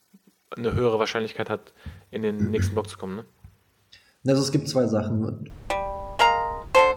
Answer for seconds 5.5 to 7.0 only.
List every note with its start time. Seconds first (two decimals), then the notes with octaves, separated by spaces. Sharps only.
5.70 G3
6.19 G#3 A#4 F5 A#5
6.75 D3 E4 A4 C5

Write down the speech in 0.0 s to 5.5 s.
eine höhere Wahrscheinlichkeit hat, in den nächsten Block zu kommen. Ne? Also es gibt zwei Sachen.